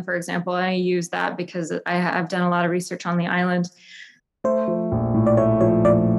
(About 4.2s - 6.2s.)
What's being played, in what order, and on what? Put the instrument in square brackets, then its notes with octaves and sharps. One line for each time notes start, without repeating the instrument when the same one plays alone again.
[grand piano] A3 [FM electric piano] C5
[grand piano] F3
A#1
A2
[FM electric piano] D5
[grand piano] A3 [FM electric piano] C#5
[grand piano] F3 [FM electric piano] C#5
[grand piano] A#1 [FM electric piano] D5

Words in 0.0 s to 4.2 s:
for example i use that because i have done a lot of research on the island.